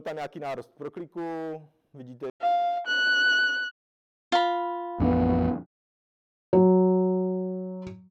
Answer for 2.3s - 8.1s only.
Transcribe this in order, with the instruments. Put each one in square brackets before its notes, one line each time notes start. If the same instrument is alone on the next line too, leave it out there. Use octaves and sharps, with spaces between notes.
[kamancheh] F5
F#6
[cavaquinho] F4 B5
[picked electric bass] A1 F2 D4 [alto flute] B3
[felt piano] F#3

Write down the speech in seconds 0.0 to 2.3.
tam nějaký nárůst prokliku, vidíte